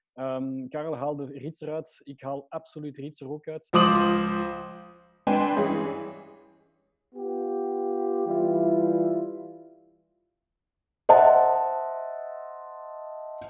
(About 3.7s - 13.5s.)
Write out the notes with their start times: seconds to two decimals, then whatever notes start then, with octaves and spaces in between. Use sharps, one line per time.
3.73 C#2 F3 C5 D6 D#6 F#7
5.27 C4 D4 B4 G5 G#5 C6
5.57 G2 E3 G#3 C#4 G#4
7.15 B3 F4 G4
8.27 E3 G3 E4 F4
11.09 C5 D#5 E5 F#5 A5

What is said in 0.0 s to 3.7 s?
Ehm, Karel haalde Rits eruit. Ik haal absoluut Rits er ook uit.